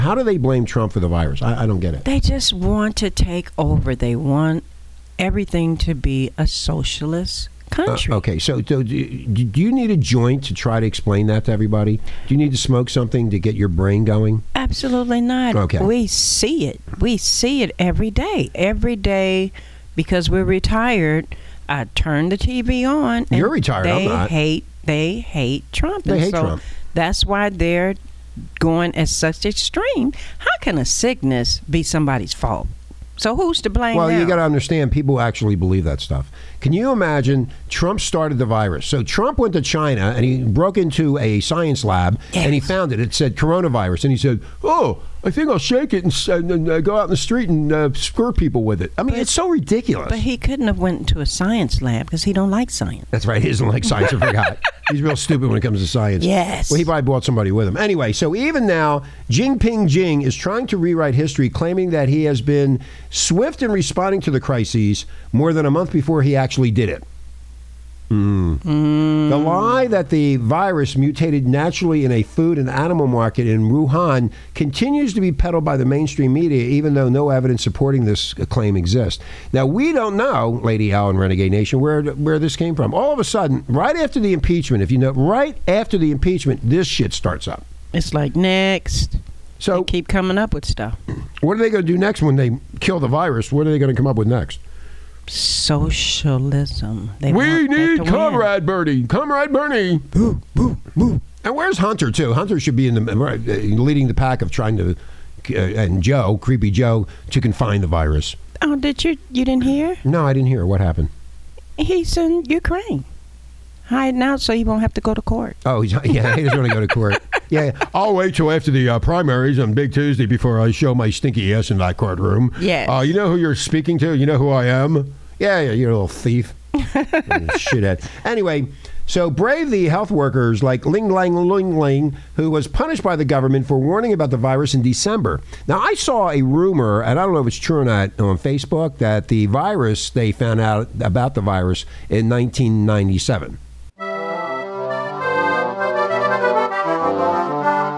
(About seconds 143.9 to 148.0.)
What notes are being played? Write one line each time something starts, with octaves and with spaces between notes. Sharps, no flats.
G3 E5
E3
F3
C3
G3
C3
G3 D5
D3
G2 C5
F3
B2
G3
B2 C5
G3 D5
B2 E5
D5
G3
C5
B2 B4
G3 A4
G3 G4
E3 E4
G2 C4
F3 C4
G3 C4
D3
G3 D4
D3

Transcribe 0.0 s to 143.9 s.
How do they blame Trump for the virus? I, I don't get it. They just want to take over. They want everything to be a socialist Uh, country. okay, so do, do do you need a joint to try to explain that to everybody? Do you need to smoke something to get your brain going? Absolutely not. Okay. We see it. We see it every day. Every day because we're retired, I turn the TV on and You're retired, I'm They not. hate they hate Trump. They and hate so Trump. That's why they're going at such extreme. How can a sickness be somebody's fault? So who's to blame Well, now? you got to understand, people actually believe that stuff. Can you imagine? Trump started the virus. So Trump went to China and he broke into a science lab and he found it. It said coronavirus, and he said, "Oh, I think I'll shake it and, and, and, uh, go out in the street and uh, screw people with it." I mean, But- it's so ridiculous. But he couldn't have went into a science lab because he don't like science. That's right. He doesn't like science. I forgot. He's real stupid when it comes to science. Yes. Well, he probably brought somebody with him. Anyway, so even now, Jinping Jing is trying to rewrite history, claiming that he has been swift in responding to the crises more than a month before he actually did it. Mm. The lie that the virus mutated naturally in a food and animal market in Wuhan continues to be peddled by the mainstream media, even though no evidence supporting this claim exists. Now, we don't know, Lady L and Renegade Nation, where, where this came from. All of a sudden, right after the impeachment, if you know, right after the impeachment, this shit starts up. It's like next. So, they keep coming up with stuff. what are they going to do next when they kill the virus? What are they going to come up with next? Socialism. They we need. Comrade Bernie. Comrade Bernie. Boo, boo, boo. And where's Hunter too? Hunter should be in the right, uh, leading the pack of trying to, uh, and Joe, creepy Joe, to confine the virus. Oh, did you? You didn't hear? No, I didn't hear. What happened? He's in Ukraine, hiding out so he won't have to go to court. Oh, he's, yeah, he doesn't want to go to court. Yeah, I'll wait till after the uh, primaries on Big Tuesday before I show my stinky ass in that courtroom. Yes. Uh, you know who you're speaking to? You know who I am? Yeah, yeah, you're a little thief. Shithead. Anyway, so brave the health workers like Ling Lang Ling Ling, who was punished by the government for warning about the virus in December. Now, I saw a rumor, and I don't know if it's true or not, on Facebook that the virus, they found out about the virus in 1997.